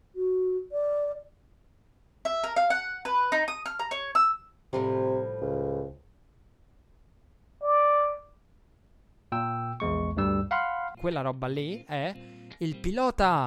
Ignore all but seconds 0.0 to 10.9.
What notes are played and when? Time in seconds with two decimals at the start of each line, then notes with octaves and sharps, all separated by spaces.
0.15 F#4
0.72 D5
2.25 E5
2.44 A#4
2.56 F5
2.70 F#5
3.05 B4
3.32 D#4
3.48 D#6
3.66 F6
3.79 A#5
3.91 C#5
4.15 E6
4.73 A2 C3 F3 G3
5.41 C#2
7.62 D5
9.32 A#2 G5 E6
9.80 A#1 E2 G#3 C#6
10.17 D2 G2 G3 E6
10.51 F5 F#5 B5 C6 F6